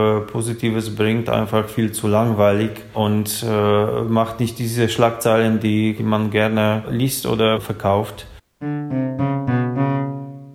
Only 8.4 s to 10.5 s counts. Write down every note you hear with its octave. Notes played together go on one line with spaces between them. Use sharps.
D3
C3
C#3
B2
C#3